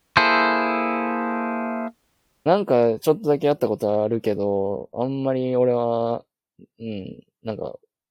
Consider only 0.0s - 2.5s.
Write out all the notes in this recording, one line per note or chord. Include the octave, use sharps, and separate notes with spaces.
A#3 E4 G#4 A4 C5